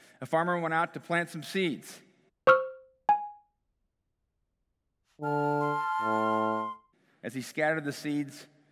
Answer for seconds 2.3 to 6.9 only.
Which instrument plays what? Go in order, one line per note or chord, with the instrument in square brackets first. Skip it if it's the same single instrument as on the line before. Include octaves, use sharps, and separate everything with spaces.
[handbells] C5 C#6 E6 F6
G#5
[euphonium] D3 [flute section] A5 F6
[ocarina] C6
[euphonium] A2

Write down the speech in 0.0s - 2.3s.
A farmer went out to plant some seeds.